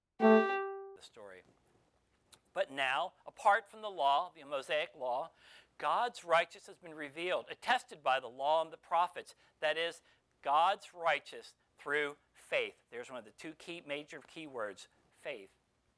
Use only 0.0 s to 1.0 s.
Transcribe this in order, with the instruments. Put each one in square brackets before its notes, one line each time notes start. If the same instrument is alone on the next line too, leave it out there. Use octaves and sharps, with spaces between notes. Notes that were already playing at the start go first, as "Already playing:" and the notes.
[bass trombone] A3 [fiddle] G4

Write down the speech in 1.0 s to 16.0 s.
the story. But now, apart from the law, the Mosaic law, God's righteousness has been revealed, attested by the law and the prophets. That is, God's righteousness through faith. There's one of the two key major key words, faith.